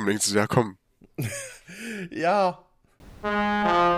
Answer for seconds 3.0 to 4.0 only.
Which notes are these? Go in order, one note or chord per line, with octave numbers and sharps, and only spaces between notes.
G#3
F3